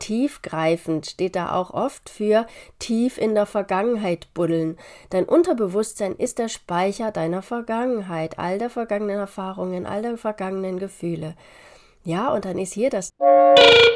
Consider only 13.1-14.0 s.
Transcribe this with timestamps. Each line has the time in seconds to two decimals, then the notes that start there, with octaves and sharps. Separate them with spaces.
13.22 D4 C#5 F5
13.58 A#4 B4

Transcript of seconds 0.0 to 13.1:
tiefgreifend steht da auch oft für tief in der Vergangenheit buddeln. Dein Unterbewusstsein ist der Speicher deiner Vergangenheit, all der vergangenen Erfahrungen, all der vergangenen Gefühle. Ja, und dann ist hier das